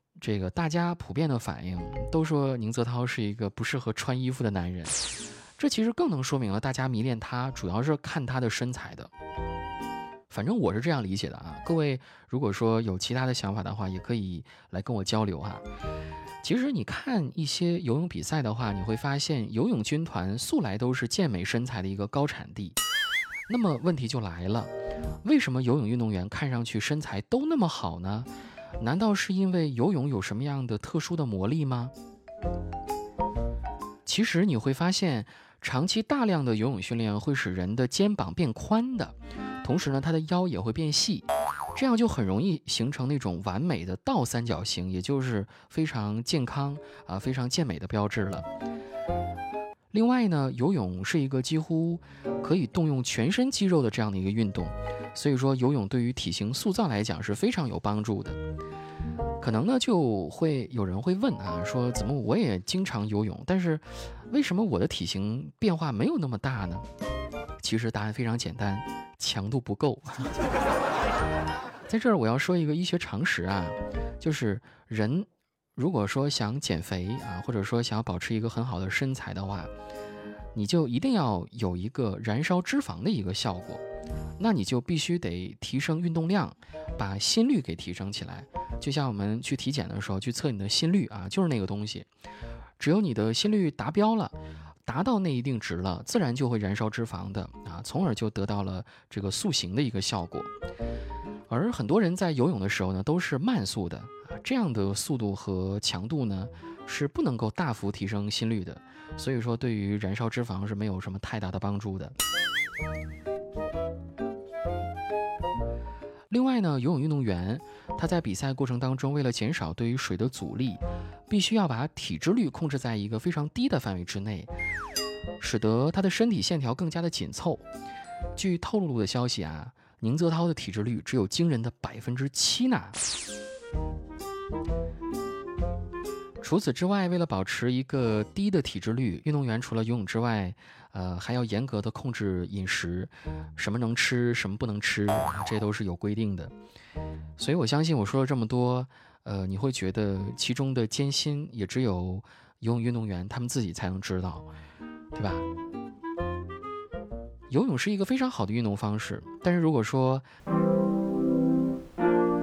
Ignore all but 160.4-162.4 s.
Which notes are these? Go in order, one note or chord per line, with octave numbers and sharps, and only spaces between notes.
E3 G3 C4
F3 A#3 D4